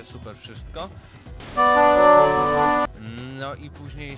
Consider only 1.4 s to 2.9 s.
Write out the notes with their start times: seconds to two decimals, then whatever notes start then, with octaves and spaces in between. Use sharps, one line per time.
1.57 B3 D5
1.76 D4
1.96 F#3
2.16 D3
2.36 B3
2.56 D4